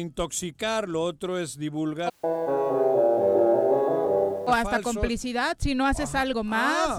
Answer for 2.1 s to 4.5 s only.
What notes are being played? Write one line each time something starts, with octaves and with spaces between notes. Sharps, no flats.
E3
C#3
C3
A#2
G2
A#2
C3
C#3
E3
G2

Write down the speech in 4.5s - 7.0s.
O hasta falso. complicidad si no haces Ajá. algo más.